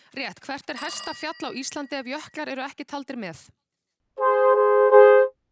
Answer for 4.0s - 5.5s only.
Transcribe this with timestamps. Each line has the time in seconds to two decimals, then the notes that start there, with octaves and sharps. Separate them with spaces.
4.20 G#4 C5
4.55 G#4 C5
4.91 G#4 C5